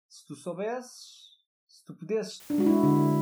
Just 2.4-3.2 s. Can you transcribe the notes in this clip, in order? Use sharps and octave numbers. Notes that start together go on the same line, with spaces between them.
D4
G#3 F#4
E4
D3